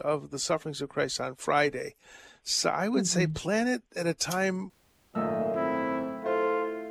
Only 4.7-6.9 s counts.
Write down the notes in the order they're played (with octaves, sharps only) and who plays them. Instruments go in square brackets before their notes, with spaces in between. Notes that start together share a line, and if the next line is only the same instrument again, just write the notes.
[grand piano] G#1 F#2 E6 [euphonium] A#2 [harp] A3 [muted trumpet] D#5
[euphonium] C4 [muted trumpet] E4
[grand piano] E4 C5 [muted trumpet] F4 [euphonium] A4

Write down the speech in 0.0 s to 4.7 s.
of the sufferings of Christ on Friday. So I would say plan it at a time